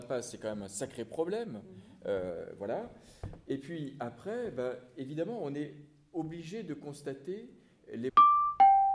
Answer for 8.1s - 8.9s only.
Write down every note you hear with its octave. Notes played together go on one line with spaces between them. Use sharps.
D6
G5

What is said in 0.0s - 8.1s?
pas, c'est quand même un sacré problème. Euh, voilà. Et puis après, ben, évidemment, on est obligé de constater les